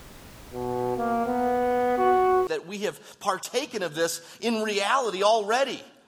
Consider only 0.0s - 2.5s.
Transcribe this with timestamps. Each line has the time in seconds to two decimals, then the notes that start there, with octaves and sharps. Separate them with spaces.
0.53 B2
0.97 A#3
1.27 B3
1.98 F#4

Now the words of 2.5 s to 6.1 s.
that we have partaken of this in reality already.